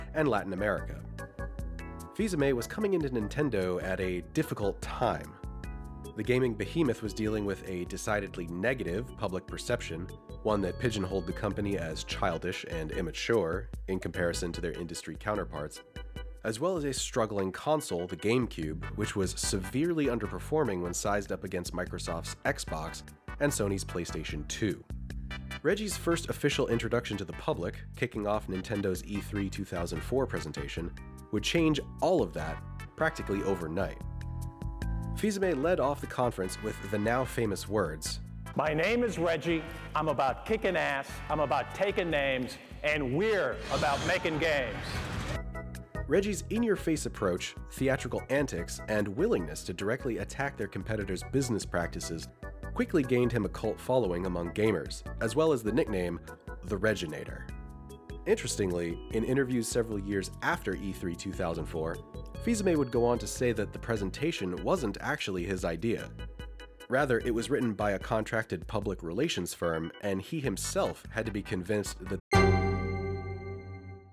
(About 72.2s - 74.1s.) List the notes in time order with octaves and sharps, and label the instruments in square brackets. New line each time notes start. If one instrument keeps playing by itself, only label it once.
[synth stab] G1 F#2 G4 C7